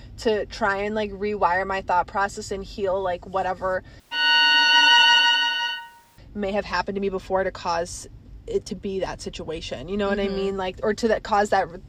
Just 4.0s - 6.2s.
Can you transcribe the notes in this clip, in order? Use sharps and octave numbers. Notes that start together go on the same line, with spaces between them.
A#5 F#6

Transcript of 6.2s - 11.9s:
may have happened to me before to cause it to be that situation. You know what I mm-hmm. mean? Like or to that cause that